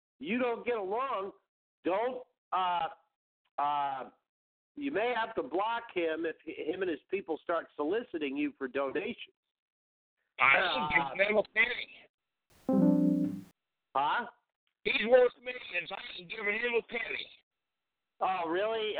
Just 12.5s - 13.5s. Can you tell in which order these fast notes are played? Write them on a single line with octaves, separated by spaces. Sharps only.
C4 G3 F3 D4